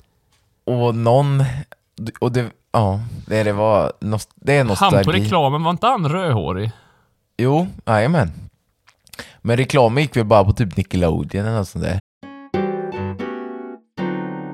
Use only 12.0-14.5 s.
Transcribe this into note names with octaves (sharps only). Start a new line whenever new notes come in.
C#4
E3 G3 F#4 G4 A4 C5
G2 D3 F#4 A5
A3 B3 C#4 F#4 G4
D3 F#3 B3 C4 D#4 F4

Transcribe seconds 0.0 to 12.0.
och någon, och det, ja, det, det var, nost, det är Han på nostalgi. reklamen, var inte han rödhårig? Jo, jajamän. Men reklamen gick väl bara på typ Nickelodeon eller något sånt där.